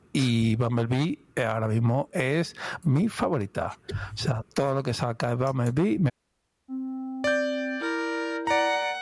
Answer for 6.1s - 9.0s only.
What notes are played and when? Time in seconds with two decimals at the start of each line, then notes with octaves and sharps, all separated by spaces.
6.68 C4
7.24 D5 G6
7.81 E4 A#4
8.47 D5 F#5 A#5